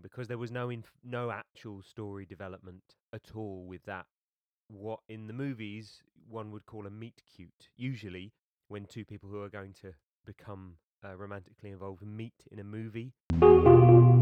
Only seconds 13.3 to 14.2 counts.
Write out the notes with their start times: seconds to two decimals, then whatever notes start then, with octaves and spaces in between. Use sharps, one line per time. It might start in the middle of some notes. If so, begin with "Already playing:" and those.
Already playing: E2
13.42 F#4 G#4
13.66 B2 F4 G4
13.89 F4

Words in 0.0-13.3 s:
because there was no inf- no actual story development at all with that. What in the movies one would call a meet cute. Usually, when two people who are going to become uh, romantically involved meet in a movie,